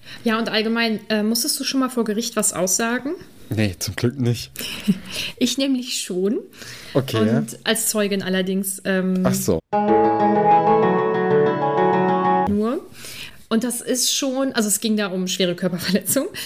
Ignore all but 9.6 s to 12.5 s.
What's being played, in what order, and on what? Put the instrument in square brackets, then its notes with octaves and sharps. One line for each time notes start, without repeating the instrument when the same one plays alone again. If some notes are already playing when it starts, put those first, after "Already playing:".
[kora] G#3
A2
E4
G#3
E3
E4
A3
F#3
F#3
F#3
D3
E4
C#4
F#3
F#3
C#4
F#3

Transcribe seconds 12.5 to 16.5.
nur. Und das ist schon, also es ging da um schwere Körperverletzung.